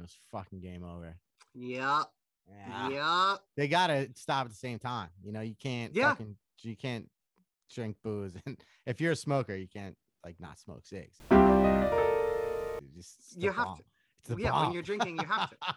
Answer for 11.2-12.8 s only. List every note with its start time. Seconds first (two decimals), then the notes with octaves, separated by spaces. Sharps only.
11.31 C2 C3 G3 C4 F4 G4
11.48 D5
11.64 D#5
11.82 D5
11.92 A#4
11.98 A4